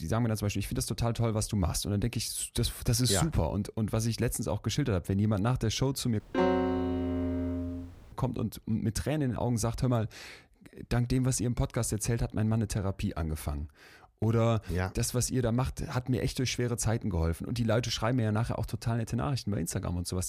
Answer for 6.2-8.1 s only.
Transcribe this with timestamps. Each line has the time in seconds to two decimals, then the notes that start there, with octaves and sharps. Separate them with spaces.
6.35 F2 F#3 C4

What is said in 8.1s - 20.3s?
kommt und mit Tränen in den Augen sagt, hör mal, dank dem, was ihr im Podcast erzählt, hat mein Mann eine Therapie angefangen. Oder Ja. das, was ihr da macht, hat mir echt durch schwere Zeiten geholfen. Und die Leute schreiben mir ja nachher auch total nette Nachrichten bei Instagram und sowas.